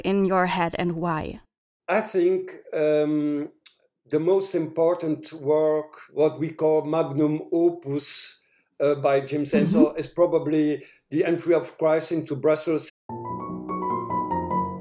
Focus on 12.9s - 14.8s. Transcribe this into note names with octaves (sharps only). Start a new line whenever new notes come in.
A#2 A5
B5
B1
C#6
B1
F#3 C#6
B5
A#2 C6
B1 B5
F2 A#5
F#1 B5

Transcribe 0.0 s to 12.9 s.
in your head and why? I think um, the most important work, what we call magnum opus uh, by James mm -hmm. Ensor, is probably the entry of Christ into Brussels